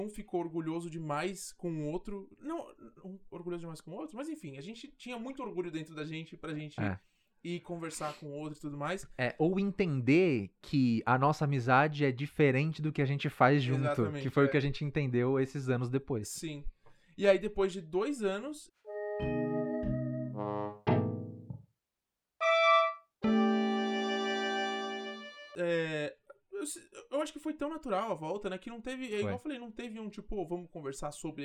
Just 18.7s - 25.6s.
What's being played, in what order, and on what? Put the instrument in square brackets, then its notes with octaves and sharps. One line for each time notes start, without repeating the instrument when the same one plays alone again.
[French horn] G#4 [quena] D#5
[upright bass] C3 D#3 [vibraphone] B3 D#4
[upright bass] C3 G#3
[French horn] G#2
[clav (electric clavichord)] G#2 B2 D#3 E3 A3 A#3
[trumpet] E5 [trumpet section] D6
[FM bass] A3 [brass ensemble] C#4 E4 G4 [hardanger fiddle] D5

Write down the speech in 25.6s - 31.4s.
é, eu, acho que foi tão natural a volta, né? Que não teve. É igual eu falei, não teve um tipo, "Ô, vamos conversar sobre